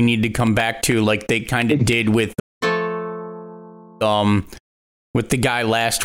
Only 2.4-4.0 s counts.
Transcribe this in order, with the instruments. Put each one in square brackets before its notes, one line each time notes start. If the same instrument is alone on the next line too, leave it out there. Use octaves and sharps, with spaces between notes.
[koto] F3 A3 A4 C#5